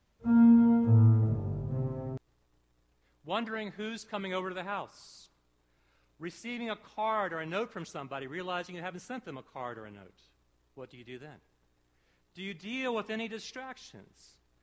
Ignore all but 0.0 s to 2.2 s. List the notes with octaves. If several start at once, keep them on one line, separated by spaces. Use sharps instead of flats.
A#3
A2
G1
C3